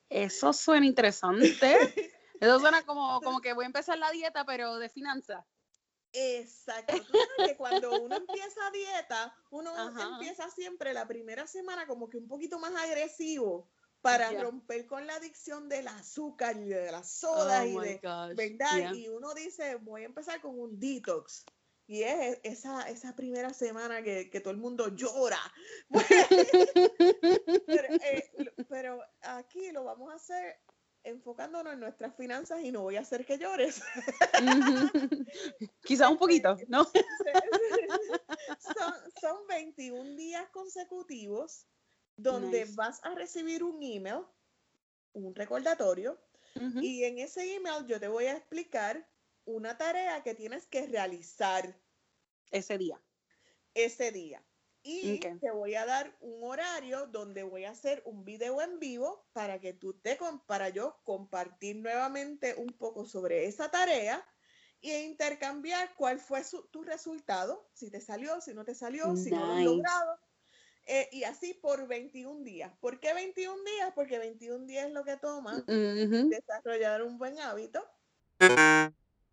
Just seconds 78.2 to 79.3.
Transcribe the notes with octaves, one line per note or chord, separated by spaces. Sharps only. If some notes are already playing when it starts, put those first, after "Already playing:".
F#3
B2
D#3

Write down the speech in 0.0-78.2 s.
Eso suena interesante. Eso suena como, como que voy a empezar la dieta, pero de finanzas. Exacto. Tú sabes que cuando uno empieza dieta, uno empieza siempre la primera semana como que un poquito más agresivo para romper con la adicción del azúcar y de las sodas oh y de, ¿verdad? Y uno dice, voy a empezar con un detox. Y es esa, esa primera semana que, todo el mundo llora. Eh, pero, aquí lo vamos a hacer enfocándonos en nuestras finanzas y no voy a hacer que llores. Quizás un poquito, ¿no? son, son 21 días consecutivos donde vas a recibir un email, un recordatorio, y en ese email yo te voy a explicar una tarea que tienes que realizar. Ese día. Ese día. Y te voy a dar un horario donde voy a hacer un video en vivo para que tú te, para yo compartir nuevamente un poco sobre esa tarea e intercambiar cuál fue tu resultado, si te salió, si no te salió, si no lo has logrado. Eh, y así por 21 días. ¿Por qué 21 días? Porque 21 días es lo que toma desarrollar un buen hábito